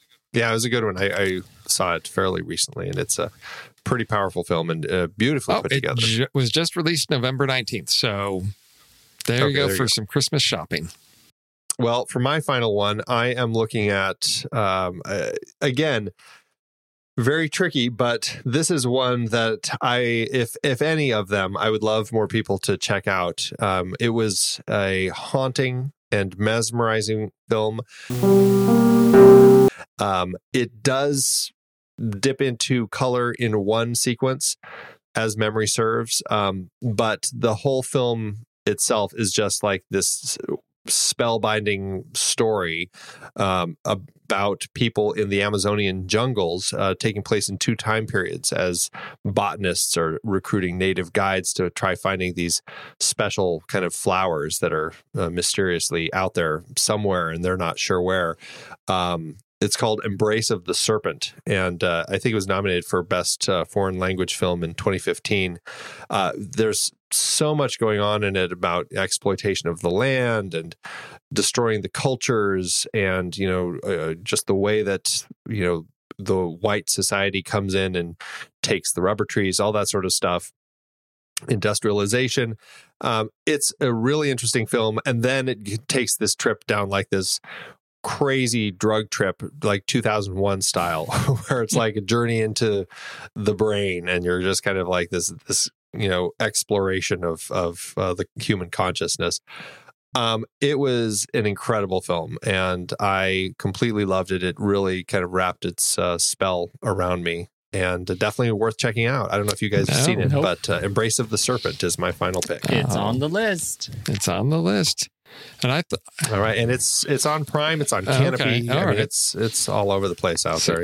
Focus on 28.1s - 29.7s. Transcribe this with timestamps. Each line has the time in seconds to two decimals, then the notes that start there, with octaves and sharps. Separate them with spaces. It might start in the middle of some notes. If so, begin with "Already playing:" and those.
Already playing: B2
28.23 G3
28.68 A#3
29.13 C3 G3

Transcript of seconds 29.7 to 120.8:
Um, it does dip into color in one sequence, as memory serves, um, but the whole film itself is just like this spellbinding story um, about people in the Amazonian jungles, uh, taking place in two time periods as botanists are recruiting native guides to try finding these special kind of flowers that are uh, mysteriously out there somewhere and they're not sure where. Um, it's called Embrace of the Serpent, and uh, I think it was nominated for Best uh, Foreign Language Film in 2015. Uh, there's so much going on in it about exploitation of the land and destroying the cultures, and you know, uh, just the way that you know the white society comes in and takes the rubber trees, all that sort of stuff. Industrialization. Um, it's a really interesting film, and then it takes this trip down like this crazy drug trip like 2001 style where it's like a journey into the brain and you're just kind of like this this you know exploration of of uh, the human consciousness um it was an incredible film and i completely loved it it really kind of wrapped its uh, spell around me and definitely worth checking out i don't know if you guys have seen it nope. but uh, embrace of the serpent is my final pick It's Oh. on the list. It's on the list. And I th- All right, and it's it's on Prime, it's on Oh, Kanopy. okay. I All mean, it's it's all over the place out So- there.